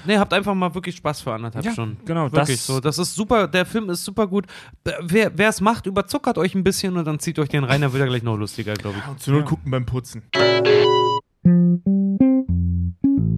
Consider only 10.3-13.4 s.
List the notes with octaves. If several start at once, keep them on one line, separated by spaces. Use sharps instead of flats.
A#2 C#3 E4 F#4
G#2 A3 G#4
B5
F3
G3
C4
F2
C#4
A1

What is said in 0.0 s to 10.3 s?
Nee, habt einfach mal wirklich Spaß für anderthalb Ja, Stunden. genau, Wirklich das- so. Das ist super. Der Film ist super gut. Äh, Wer wer es macht, überzuckert euch ein bisschen und dann zieht euch den rein, dann wird er gleich noch lustiger, glaube ich. Zur Not gucken beim Putzen.